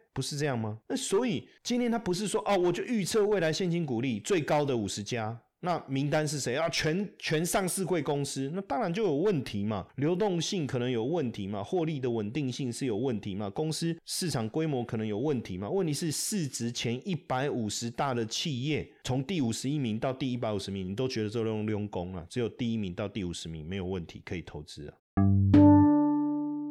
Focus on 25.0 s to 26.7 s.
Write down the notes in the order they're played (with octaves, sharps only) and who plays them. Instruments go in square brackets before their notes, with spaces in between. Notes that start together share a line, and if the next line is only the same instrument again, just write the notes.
[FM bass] G2
[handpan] D4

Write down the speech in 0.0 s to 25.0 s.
不是这样吗？那所以今天他不是说哦，我就预测未来现金股利最高的五十家。那名单是谁啊？全全上市贵公司，那当然就有问题嘛，流动性可能有问题嘛，获利的稳定性是有问题嘛，公司市场规模可能有问题嘛。问题是市值前一百五十大的企业，从第五十一名到第一百五十名，你都觉得这用用功啊？只有第一名到第五十名没有问题可以投资啊？